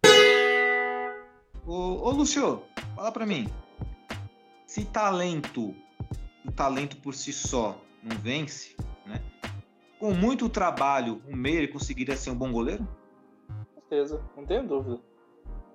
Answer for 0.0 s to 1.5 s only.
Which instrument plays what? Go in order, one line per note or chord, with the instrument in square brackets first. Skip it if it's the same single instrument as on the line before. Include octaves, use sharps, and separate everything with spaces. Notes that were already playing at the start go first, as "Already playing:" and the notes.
[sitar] B3 G#4 B4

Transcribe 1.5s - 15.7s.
Ô, ô Lúcio, fala pra mim. Se talento, o talento por si só não vence, né? Com muito trabalho, o meio ele conseguiria ser um bom goleiro? Com certeza, não tenho dúvida.